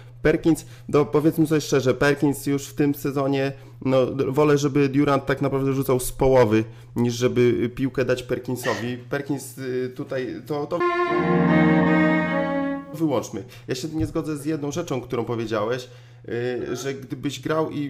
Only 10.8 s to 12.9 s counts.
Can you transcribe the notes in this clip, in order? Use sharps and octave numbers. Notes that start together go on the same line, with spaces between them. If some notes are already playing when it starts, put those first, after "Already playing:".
Already playing: F4
F2 D#3 A#3 C#4
D#4
D#4
C#4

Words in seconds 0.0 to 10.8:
Perkins, do, powiedzmy sobie szczerze, Perkins już w tym sezonie, no wolę, żeby Durant tak naprawdę rzucał z połowy, niż żeby piłkę dać Perkinsowi. Perkins y, tutaj, to, to